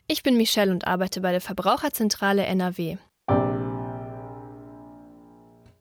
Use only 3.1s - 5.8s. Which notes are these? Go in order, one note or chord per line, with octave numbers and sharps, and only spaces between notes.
A#1 C3 D5 G5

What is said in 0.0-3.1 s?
Ich bin Michelle und arbeite bei der Verbraucherzentrale NRW.